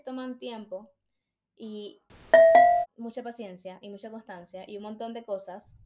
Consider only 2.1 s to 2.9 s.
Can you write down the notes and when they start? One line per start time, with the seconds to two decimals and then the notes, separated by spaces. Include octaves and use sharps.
2.34 E5
2.55 F5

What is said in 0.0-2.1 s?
toman tiempo y